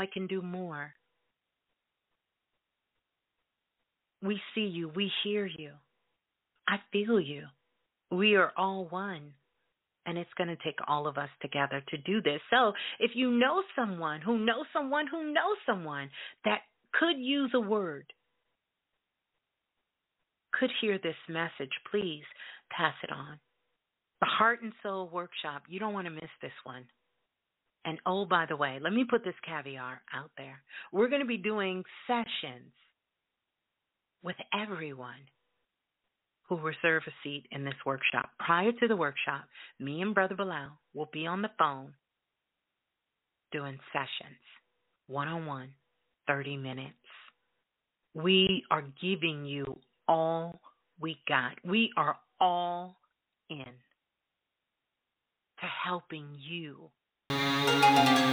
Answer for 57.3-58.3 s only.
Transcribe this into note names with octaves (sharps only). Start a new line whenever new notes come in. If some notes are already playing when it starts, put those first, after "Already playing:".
Already playing: C#3
A#4
G#4
C3 F4
G4
C#5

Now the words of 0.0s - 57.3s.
I can do more. We see you. We hear you. I feel you. We are all one. And it's going to take all of us together to do this. So if you know someone who knows someone who knows someone that could use a word, could hear this message, please pass it on. The Heart and Soul Workshop, you don't want to miss this one. And oh, by the way, let me put this caviar out there. We're going to be doing sessions with everyone who reserve a seat in this workshop. Prior to the workshop, me and Brother Balah will be on the phone doing sessions, one-on-one, 30 minutes. We are giving you all we got. We are all in to helping you,